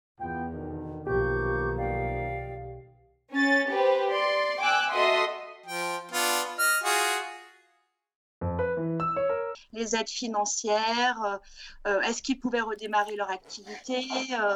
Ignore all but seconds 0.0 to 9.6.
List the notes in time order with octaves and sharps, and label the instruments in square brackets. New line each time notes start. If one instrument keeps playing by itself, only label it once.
[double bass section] E2 [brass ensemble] B3 F4 G5
[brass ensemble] B2 D3 D#3
[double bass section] B1 D#3 [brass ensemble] F3 A#3 [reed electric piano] G4 [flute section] C#6 D6 G6
[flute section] D5 F5 G5
[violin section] C#4 A6
G4 B4 C5
D5 C6
G5 G#5 D6 E6 F#6
F#4 A4 D#5 E5 C6 D#6
[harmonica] F3 G5
B3 D4 F4
D#5 F6
F4 F#4 G#4
[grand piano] F2
B4
E3
E6
C#5
A#4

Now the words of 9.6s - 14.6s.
les aides financières, est-ce qu'ils pouvaient redémarrer leur activité,